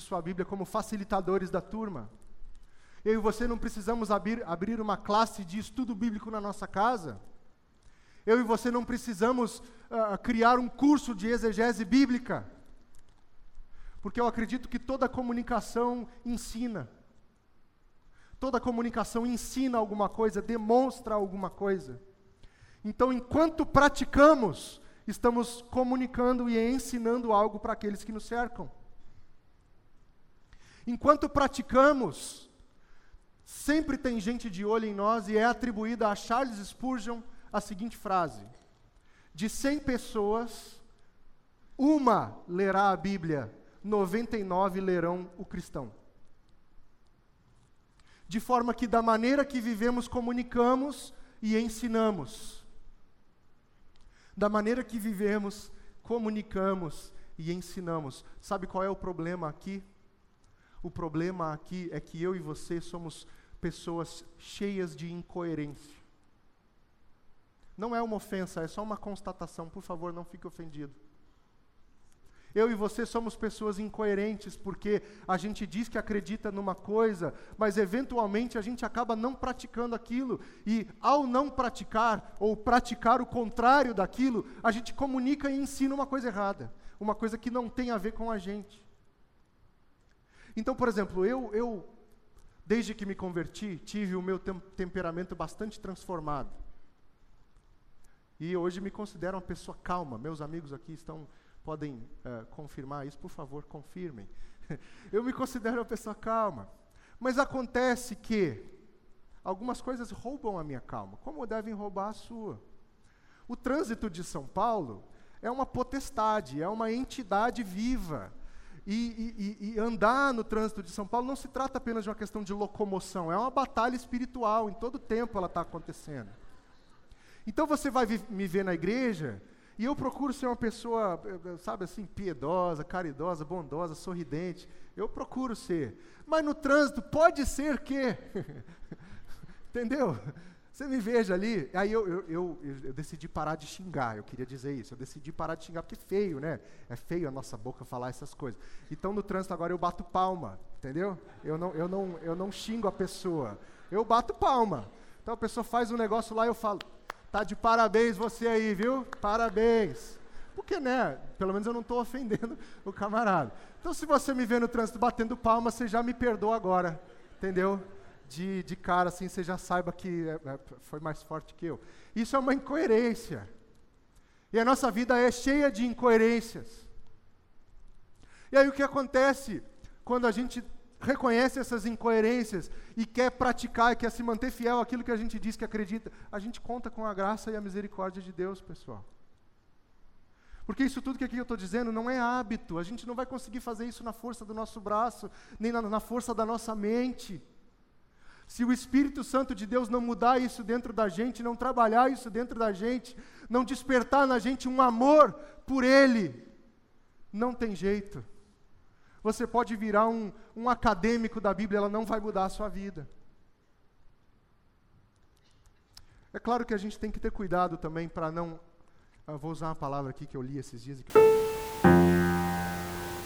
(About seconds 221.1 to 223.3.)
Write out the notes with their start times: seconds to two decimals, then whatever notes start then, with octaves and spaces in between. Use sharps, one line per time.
221.15 A4
221.84 F2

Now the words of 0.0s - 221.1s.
sua Bíblia como facilitadores da turma. Eu e você não precisamos abrir, abrir uma classe de estudo bíblico na nossa casa. Eu e você não precisamos uh, criar um curso de exegese bíblica. Porque eu acredito que toda comunicação ensina. Toda comunicação ensina alguma coisa, demonstra alguma coisa. Então, enquanto praticamos, estamos comunicando e ensinando algo para aqueles que nos cercam. Enquanto praticamos, Sempre tem gente de olho em nós e é atribuída a Charles Spurgeon a seguinte frase: De 100 pessoas, uma lerá a Bíblia, 99 lerão o cristão. De forma que, da maneira que vivemos, comunicamos e ensinamos. Da maneira que vivemos, comunicamos e ensinamos. Sabe qual é o problema aqui? O problema aqui é que eu e você somos pessoas cheias de incoerência. Não é uma ofensa, é só uma constatação. Por favor, não fique ofendido. Eu e você somos pessoas incoerentes porque a gente diz que acredita numa coisa, mas eventualmente a gente acaba não praticando aquilo. E ao não praticar, ou praticar o contrário daquilo, a gente comunica e ensina uma coisa errada, uma coisa que não tem a ver com a gente. Então, por exemplo, eu, eu desde que me converti, tive o meu tem temperamento bastante transformado. E hoje me considero uma pessoa calma. Meus amigos aqui estão podem uh, confirmar isso, por favor, confirmem. eu me considero uma pessoa calma. Mas acontece que algumas coisas roubam a minha calma, como devem roubar a sua. O trânsito de São Paulo é uma potestade, é uma entidade viva e, e, e, andar no trânsito de São Paulo não se trata apenas de uma questão de locomoção, é uma batalha espiritual, em todo tempo ela está acontecendo. Então você vai me ver na igreja e eu procuro ser uma pessoa, sabe assim, piedosa, caridosa, bondosa, sorridente. Eu procuro ser. Mas no trânsito pode ser que. Entendeu? Você me veja ali, aí eu, eu, eu, eu, decidi parar de xingar, eu queria dizer isso, eu decidi parar de xingar, porque é feio, né? É feio a nossa boca falar essas coisas. Então no trânsito agora eu bato palma, entendeu? Eu não, eu não, eu não xingo a pessoa, eu bato palma. Então a pessoa faz um negócio lá e eu falo, Tá de parabéns você aí, viu? Parabéns. Porque, né? Pelo menos eu não estou ofendendo o camarada. Então, se você me vê no trânsito batendo palma, você já me perdoa agora. Entendeu? De, de cara, assim, você já saiba que é, é, foi mais forte que eu. Isso é uma incoerência. E a nossa vida é cheia de incoerências. E aí o que acontece quando a gente reconhece essas incoerências e quer praticar, quer se manter fiel àquilo que a gente diz que acredita? A gente conta com a graça e a misericórdia de Deus, pessoal. Porque isso tudo que aqui eu estou dizendo não é hábito, a gente não vai conseguir fazer isso na força do nosso braço, nem na, na força da nossa mente. Se o Espírito Santo de Deus não mudar isso dentro da gente, não trabalhar isso dentro da gente, não despertar na gente um amor por Ele, não tem jeito. Você pode virar um, um acadêmico da Bíblia, ela não vai mudar a sua vida. É claro que a gente tem que ter cuidado também para não vou usar uma palavra aqui que eu li esses dias e que